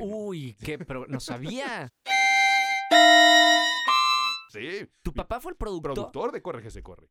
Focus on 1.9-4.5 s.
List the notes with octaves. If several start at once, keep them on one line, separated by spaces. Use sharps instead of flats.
G5 C7
D#4 E5 F5 B5 A#6
C6 D6 E6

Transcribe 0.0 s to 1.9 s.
Uy, qué pro... no sabía.